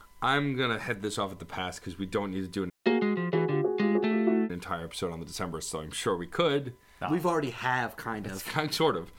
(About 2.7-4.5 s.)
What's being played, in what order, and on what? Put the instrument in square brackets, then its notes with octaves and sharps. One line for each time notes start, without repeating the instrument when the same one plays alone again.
[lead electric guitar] A#3 [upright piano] F#4 G#4
[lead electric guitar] G#3
F3
[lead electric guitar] E3 [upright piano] F#4 G#4
[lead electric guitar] D3 [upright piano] F4 G4
[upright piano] F#4 G#4
[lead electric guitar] G#3 [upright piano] F4 G4
[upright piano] F#4 G#4
[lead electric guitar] A3
[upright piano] F4 G4
E4 F#4